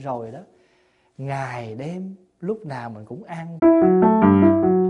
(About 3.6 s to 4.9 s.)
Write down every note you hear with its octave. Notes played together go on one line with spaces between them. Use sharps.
E4
F#3
A3
G2
E4
F#3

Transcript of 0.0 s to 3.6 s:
rồi đó, ngày đêm lúc nào mình cũng an